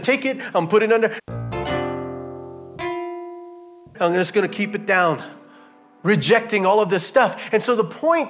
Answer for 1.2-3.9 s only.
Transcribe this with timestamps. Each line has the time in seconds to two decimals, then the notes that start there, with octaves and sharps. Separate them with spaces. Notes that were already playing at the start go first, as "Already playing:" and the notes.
1.28 A#1
1.52 C2 F4 A4
1.65 F2 C3 D4 F#5
2.79 E4 F4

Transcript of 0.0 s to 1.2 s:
take it, I'm putting it under,